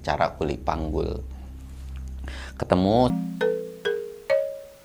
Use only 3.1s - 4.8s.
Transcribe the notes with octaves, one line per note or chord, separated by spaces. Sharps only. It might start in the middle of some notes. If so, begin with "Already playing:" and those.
Already playing: F3 G#3 C4
A4 B4
G#4 A#4
C#5 D#5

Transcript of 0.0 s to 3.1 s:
cara kuli panggul. Ketemu